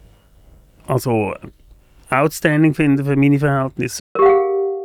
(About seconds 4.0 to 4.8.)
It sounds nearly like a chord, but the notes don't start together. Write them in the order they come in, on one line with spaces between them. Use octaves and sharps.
A#4 G4 F5 F#5 G#4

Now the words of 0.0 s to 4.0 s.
also outstanding finde für meine Verhältnisse.